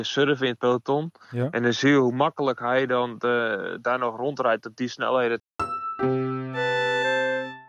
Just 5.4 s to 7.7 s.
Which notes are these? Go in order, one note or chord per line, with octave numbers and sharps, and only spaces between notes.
E6
C3 G4
B4 A5
C5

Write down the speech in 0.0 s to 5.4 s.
surfen in het peloton. Ja. En dan zie je hoe makkelijk hij dan de, daar nog rondrijdt op die snelheden,